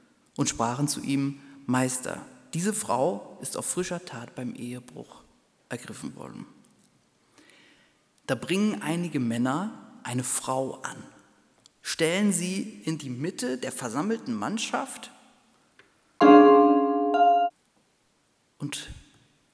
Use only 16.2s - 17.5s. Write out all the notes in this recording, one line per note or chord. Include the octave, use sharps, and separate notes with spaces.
C#4 D4 G#4 F5 C6
F5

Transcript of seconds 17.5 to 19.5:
und